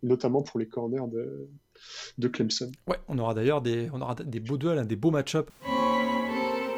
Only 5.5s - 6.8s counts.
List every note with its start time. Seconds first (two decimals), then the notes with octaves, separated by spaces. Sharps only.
5.64 D#2 C4 C#4 C#5 B5
6.27 C4 G4 A4 A#4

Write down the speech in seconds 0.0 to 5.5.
notamment pour les corners de, de Clemson. Ouais, on aura d'ailleurs des, on aura des beaux duels, hein, des beaux match-up.